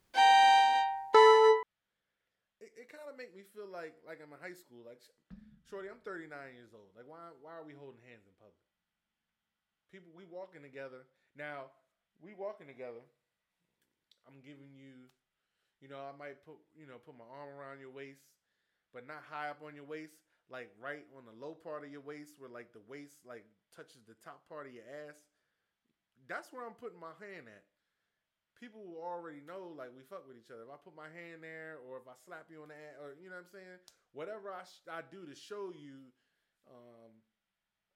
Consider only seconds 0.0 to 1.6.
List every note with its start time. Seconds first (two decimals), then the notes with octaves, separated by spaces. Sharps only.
0.15 G5 A#5
1.14 A4 B5